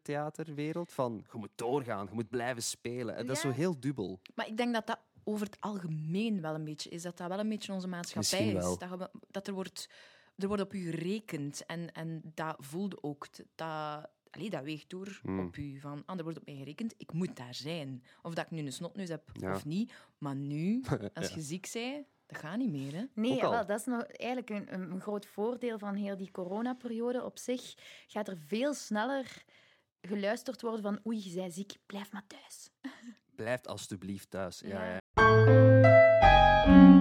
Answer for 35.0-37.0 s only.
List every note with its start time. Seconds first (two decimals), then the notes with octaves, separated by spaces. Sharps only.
35.17 A2 A3 C#6 G6
35.47 C4
35.84 E5
36.22 F#1 D#5 G5 G#5
36.66 F#3 C4 C#4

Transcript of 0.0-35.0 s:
theaterwereld. Van, je moet doorgaan, je moet blijven spelen. En Dat is zo heel dubbel. Maar ik denk dat dat over het algemeen wel een beetje is. Dat dat wel een beetje onze maatschappij is. Dat, je- dat er, wordt, er wordt op u gerekend. En, en dat voelde ook. Dat, allee, dat weegt door Hmm. op u. Van, ah, er wordt op mij gerekend, ik moet daar zijn. Of dat ik nu een snotneus heb Ja. of niet. Maar nu, als je ziek bent, dat gaat niet meer. Hè? Nee, wel, dat is nog eigenlijk een, een groot voordeel van heel die coronaperiode. Op zich gaat er veel sneller geluisterd worden van oei, je bent ziek, blijf maar thuis. Blijf alstublieft thuis. Ja, Ja. ja,